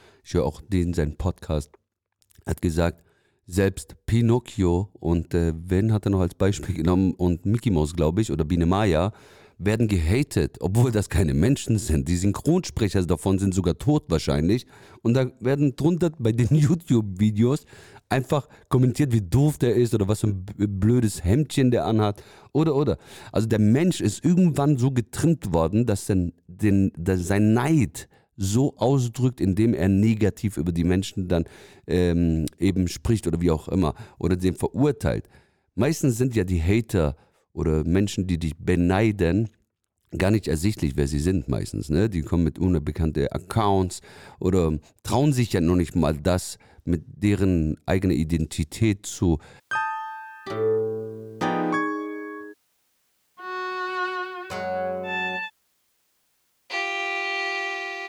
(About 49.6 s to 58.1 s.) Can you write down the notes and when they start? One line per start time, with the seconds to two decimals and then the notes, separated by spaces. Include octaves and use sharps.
49.71 A5 D#6 G6
50.46 A2 G4
51.41 F3 B3 D#4 G#4 D5 G5
51.72 C#6 G#6
53.41 F#4
54.50 F#2 F#3 G#3
55.06 A5
56.70 F4 G4